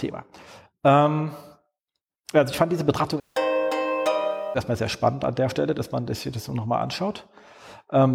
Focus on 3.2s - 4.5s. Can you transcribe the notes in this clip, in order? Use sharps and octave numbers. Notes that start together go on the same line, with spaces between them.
D#3 C5
D#3 C5
G3 D#5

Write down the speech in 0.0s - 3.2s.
Thema. Ähm, also ich fand diese Betrachtung